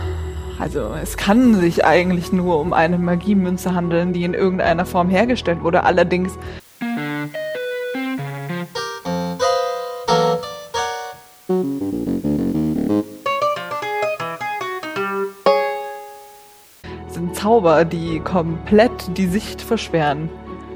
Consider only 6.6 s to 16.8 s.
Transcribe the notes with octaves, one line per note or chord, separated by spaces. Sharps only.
A#3
D3
D#5
B4
C4
C#3
F3
G4 A#4
F2
B4 C5 D#5 F5 B5
E2 F#3 A#3 A4 A#4
D5
A#4 C#5 D5 F#5
F#3
C#3
G2
A#1
F#1
D2
F#1
D#2
D1
G#2
C#5
D5
F3
D4
G#4
D#5
E3
G#4
F#4
D#4
G3
G#4 C#5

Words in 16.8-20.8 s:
sind Zauber, die komplett die Sicht versperren,